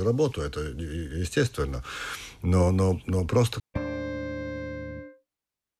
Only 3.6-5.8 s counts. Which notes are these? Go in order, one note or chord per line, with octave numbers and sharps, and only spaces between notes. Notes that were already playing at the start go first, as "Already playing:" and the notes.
D#2 A2 G#3 D4 C5